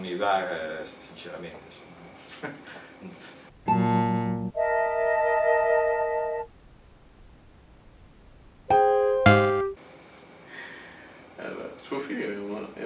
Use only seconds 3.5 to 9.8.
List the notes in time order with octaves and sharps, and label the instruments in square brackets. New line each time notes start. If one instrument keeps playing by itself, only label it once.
[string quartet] A#2 [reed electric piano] F#3 [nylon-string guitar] A5
[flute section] A#4 D#5 E5 A5
[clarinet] G#4 [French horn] C5 [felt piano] G5
[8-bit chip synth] G#2 F5 [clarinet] G4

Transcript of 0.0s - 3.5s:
mi va, eh, sinceramente.